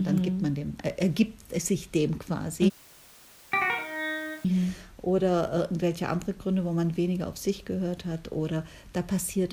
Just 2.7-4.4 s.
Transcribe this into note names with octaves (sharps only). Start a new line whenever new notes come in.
G4
F#4
A#4
D#4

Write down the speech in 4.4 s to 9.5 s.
Mhm oder irgendwelche andere Gründe, wo man weniger auf sich gehört hat oder da passiert